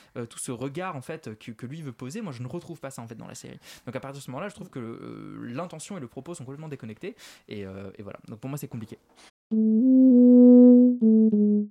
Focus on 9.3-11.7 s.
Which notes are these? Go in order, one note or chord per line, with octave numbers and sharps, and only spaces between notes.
A3
C4
B3
A3
G#3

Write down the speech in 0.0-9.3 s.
euh, tout ce regard en fait que, que lui veut poser. Moi, je ne retrouve pas ça en fait dans la série. Donc à partir de ce moment-là, je trouve que euh, l'intention et le propos sont complètement déconnectés. Et, et voilà. Donc pour moi, c'est compliqué.